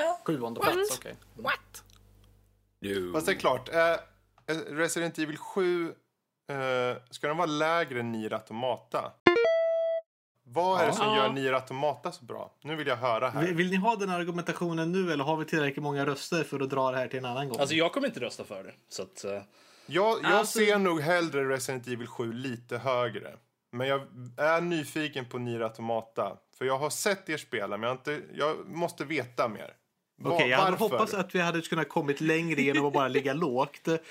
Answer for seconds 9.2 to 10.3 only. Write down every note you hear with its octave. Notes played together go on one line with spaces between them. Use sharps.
F4
A#4
E5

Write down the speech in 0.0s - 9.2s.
Ja. Sjunde plats, okej. What? No. Fast det är klart. Eh, Resident Evil 7. Eh, ska den vara lägre än Nier Automata?